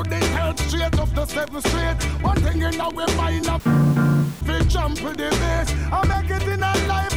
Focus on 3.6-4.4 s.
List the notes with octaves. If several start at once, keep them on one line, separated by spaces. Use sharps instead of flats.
F#2 D3 F3 A#3
F#2 D3 F3 A#3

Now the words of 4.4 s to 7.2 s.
feel jump with the base. I make it in a life,